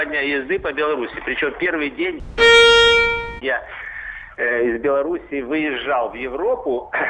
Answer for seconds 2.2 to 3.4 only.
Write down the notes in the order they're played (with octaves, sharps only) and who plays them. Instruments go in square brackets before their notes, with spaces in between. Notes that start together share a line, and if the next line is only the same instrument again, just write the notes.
[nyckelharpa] A#4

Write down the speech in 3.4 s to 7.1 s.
я из Белоруссии выезжал в Европу